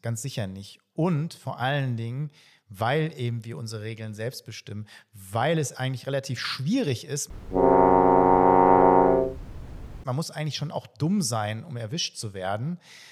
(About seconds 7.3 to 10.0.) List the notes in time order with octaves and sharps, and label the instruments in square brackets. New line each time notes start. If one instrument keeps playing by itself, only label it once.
[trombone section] F#2 C3